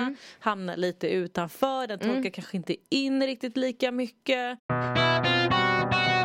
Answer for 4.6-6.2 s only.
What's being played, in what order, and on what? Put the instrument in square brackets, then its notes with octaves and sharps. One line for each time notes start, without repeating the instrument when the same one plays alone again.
[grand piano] B2
[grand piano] B2 [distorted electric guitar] E4
[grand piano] C4 [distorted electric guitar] F4
[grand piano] G3 [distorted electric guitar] F#4
[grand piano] B2
[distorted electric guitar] F#4
[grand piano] B2